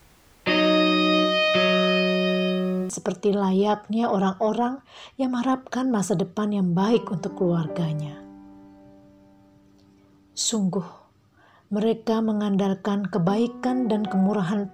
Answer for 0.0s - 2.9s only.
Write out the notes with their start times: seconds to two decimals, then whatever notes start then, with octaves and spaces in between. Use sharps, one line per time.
0.47 F#3 D#4 D#5
1.55 F#3